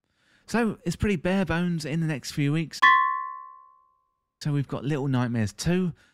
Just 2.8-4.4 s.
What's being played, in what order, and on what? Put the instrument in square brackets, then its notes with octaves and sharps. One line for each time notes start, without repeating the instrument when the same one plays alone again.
[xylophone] C6 C#6 A6 B6